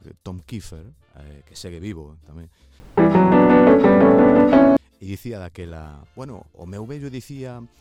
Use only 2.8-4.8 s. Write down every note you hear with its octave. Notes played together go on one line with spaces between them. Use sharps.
E3 G3
F#3
B3 D4
B3 D4
A3 C#4
G3 B3
A3 C#4
B3 D4
B3 D4
C#4 E4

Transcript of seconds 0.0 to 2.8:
que Tom Kiefer eh, que segue vivo tamén